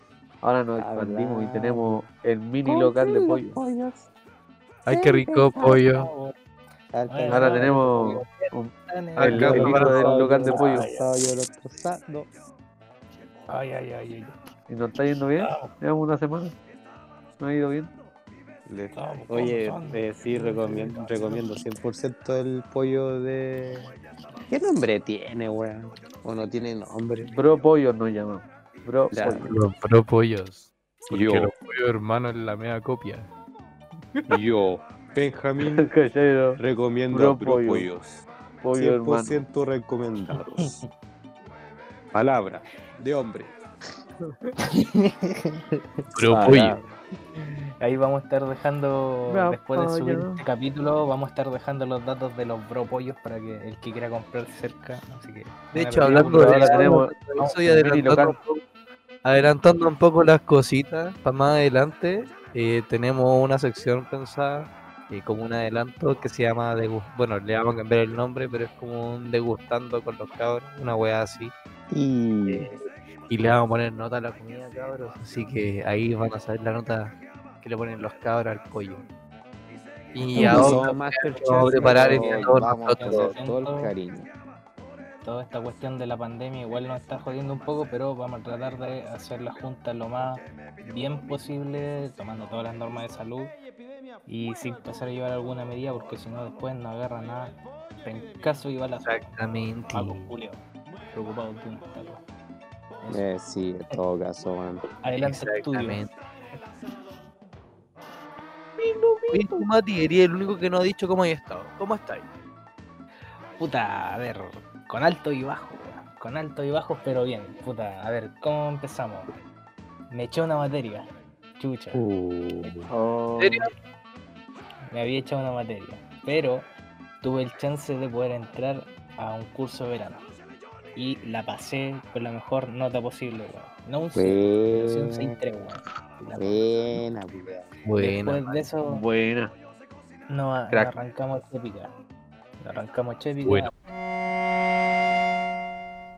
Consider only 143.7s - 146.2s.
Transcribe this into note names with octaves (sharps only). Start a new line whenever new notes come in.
F#3 F5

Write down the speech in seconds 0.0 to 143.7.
Ahora nos Ah, expandimos y tenemos el mini local de pollo. Ay, qué rico pollo. Ahora tenemos un- el del local de pollo. Ay, ay, ay, ay. Y nos está yendo bien. Llevamos una semana. Nos ha ido bien. Estamos Oye, eh, sí, recomiendo, recomiendo 100% el pollo de... ¿Qué nombre tiene, weón? ¿O no tiene nombre? Bro pollo nos llamamos. Bro Ya. pollo. Los pro pollos. Porque Yo. los pollos hermanos en la media copia. Yo, Benjamín, ¿Cachai, no? recomiendo Bro. Pollos. Pollo hermano. 100% recomendados. Palabra de hombre. Pro Ah, pollo. Ahí vamos a estar dejando, Bro después de subir este capítulo, vamos a estar dejando los datos de los bro pollos para que el que quiera comprar cerca. Así que, De hecho, hablando de eso, tenemos adelantando un poco las cositas para más adelante, eh, tenemos una sección pensada eh, como un adelanto que se llama degus- bueno, le vamos a cambiar el nombre, pero es como un degustando con los cabros, una weá así. Y Y le vamos a poner nota a la comida, cabros. Así que ahí van a saber la nota que le ponen los cabros al pollo. Y ahora vamos a preparar hacer todo el cariño. Toda esta cuestión de la pandemia igual nos está jodiendo un poco, pero vamos a tratar de hacer la junta lo más bien posible, tomando todas las normas de salud y sin empezar a llevar alguna medida, porque si no después no agarra nada. En caso iba la Exactamente. Paco Julio, preocupado. Eh, sí, en todo caso, man. Adelante estudio. Exactamente. Oye, Mati, eres el único que no ha dicho cómo hay estado. ¿Cómo estáis? Puta, a ver, con alto y bajo, weón, con alto y bajo, pero bien. Puta, a ver, ¿cómo empezamos? Me eché una materia, chucha. Uh, Oh, ¿En serio? me había echado una materia, pero tuve el chance de poder entrar a un curso de verano. Y la pasé con la mejor nota posible, weón. No un 6, pero sí un buena, 6-3, weón. La- buena, weón. Bueno, Después de eso, buena. Crack. arrancamos Chépica. Nos arrancamos Chépica, Bueno.